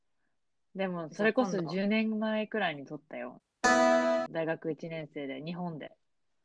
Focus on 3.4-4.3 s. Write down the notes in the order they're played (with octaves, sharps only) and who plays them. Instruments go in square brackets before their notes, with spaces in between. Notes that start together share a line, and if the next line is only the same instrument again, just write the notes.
[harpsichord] B3 [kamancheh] E4 E5